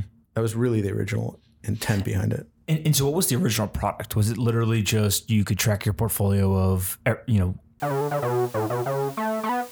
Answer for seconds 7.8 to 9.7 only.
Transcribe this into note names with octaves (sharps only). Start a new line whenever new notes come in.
D3
C#3
D3
D3
B2
A2
B2
C#3
A3
A3
B3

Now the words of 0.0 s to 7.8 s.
That was really the original intent behind it. And, and so what was the original product? Was it literally just you could track your portfolio of, you know,